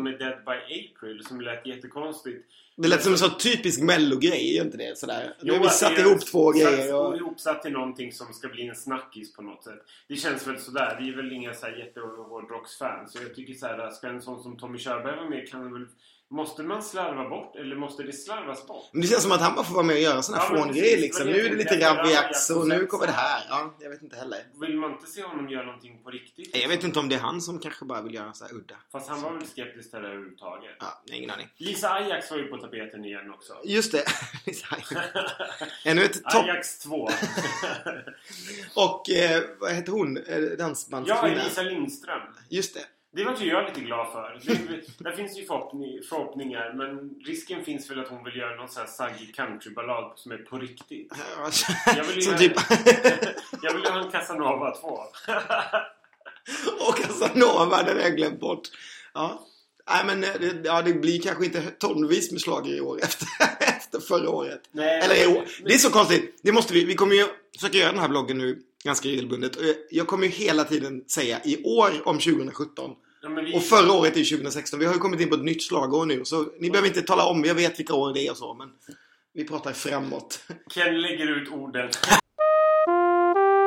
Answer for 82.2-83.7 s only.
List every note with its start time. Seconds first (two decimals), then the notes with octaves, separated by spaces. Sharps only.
82.40 D#5
82.87 F4
83.35 G4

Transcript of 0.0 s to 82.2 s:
med Dead by April som lät jättekonstigt. Det lät som en så typisk mellogrej, gör inte det? Sådär. Har vi att satt det är ihop två satt- grejer. Och... Ihopsatt till någonting som ska bli en snackis på något sätt. Det känns väl sådär. Vi är väl inga så här jättehårdrocksfans. Så jag tycker såhär, ska en sån som Tommy Körberg vara med kan väl... Måste man slarva bort? Eller måste det slarvas bort? Men det känns som att han bara får vara med och göra här Ja, fångrejer liksom. Nu är det lite var och nu kommer det här. Ja, jag vet inte heller. Vill man inte se honom göra någonting på riktigt? Jag vet inte om det är han som kanske bara vill göra så här udda. Fast han var väl skeptisk till det överhuvudtaget. Ja, ingen aning. Lisa Ajax var ju på tapeten igen också. Just det. Ännu ett topp. Ajax 2. Och eh, vad heter hon? Eh, ja, Dansbandskvinna? Lisa Lindström. Just det. Det var ju jag lite glad för. Det, där finns ju förhoppning, förhoppningar men risken finns väl att hon vill göra någon sån här saggig countryballad som är på riktigt. Jag vill ju typ... Jag vill ju ha en Casanova 2. och Casanova, den har jag glömt bort. Ja. Nej men eh, det, ja, det blir kanske inte tonvis med slager i år efter, efter förra året. Nej, Eller i men- år. Det är så konstigt. Det måste vi. Vi kommer ju försöka göra den här bloggen nu ganska regelbundet. Jag- kommer ju hela tiden säga i år om 2017. Ja, vi, Och förra året är 2016. Vi har ju kommit in på ett nytt slagår nu. Så ni behöver inte tala om. Jag vet vilka år det är och så. Men vi pratar framåt. Ken lägger ut orden.